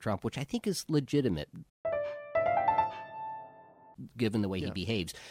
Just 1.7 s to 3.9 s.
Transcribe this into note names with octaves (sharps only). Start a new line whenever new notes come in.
E5
D5
E5
F5
G5
A5
A5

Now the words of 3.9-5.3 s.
given the way he behaves,